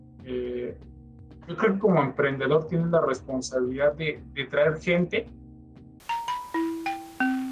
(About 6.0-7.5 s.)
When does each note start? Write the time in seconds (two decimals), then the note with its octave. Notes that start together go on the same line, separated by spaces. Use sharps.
6.09 A#5
6.28 B5
6.54 E4
6.86 G5
7.20 C4